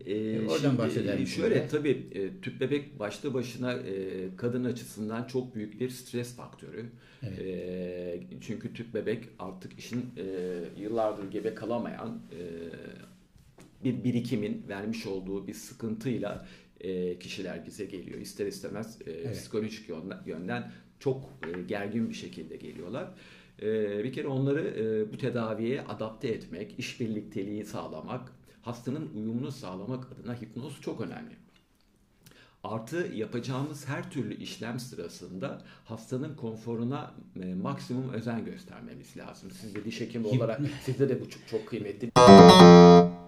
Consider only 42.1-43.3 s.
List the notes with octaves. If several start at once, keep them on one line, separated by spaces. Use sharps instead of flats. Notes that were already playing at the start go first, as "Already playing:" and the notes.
B2
G2
F2
F#3
F2